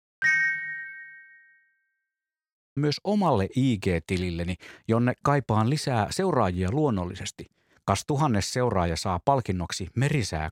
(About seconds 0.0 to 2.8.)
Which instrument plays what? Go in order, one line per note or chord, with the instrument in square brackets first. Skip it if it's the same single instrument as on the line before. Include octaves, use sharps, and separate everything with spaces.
[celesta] G6 A#6 C#7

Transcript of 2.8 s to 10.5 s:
myös omalle IG-tililleni, jonne kaipaan lisää seuraajia luonnollisesti. Kas tuhannes seuraaja saa palkinnoksi merisää